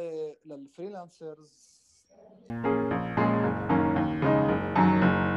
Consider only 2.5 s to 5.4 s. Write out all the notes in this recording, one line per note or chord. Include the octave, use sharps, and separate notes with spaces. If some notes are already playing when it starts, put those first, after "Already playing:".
Already playing: A#2
A#3 C#4 G#4
A#1
A#2 G#3 C#4 G#4
F#1
F#2 D#3 A#3 C#4
D#2
C#3 G#3 D#4
F#1
F#2 D#3 F#3
F#1